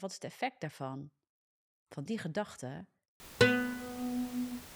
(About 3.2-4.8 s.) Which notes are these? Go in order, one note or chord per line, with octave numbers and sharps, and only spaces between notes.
B3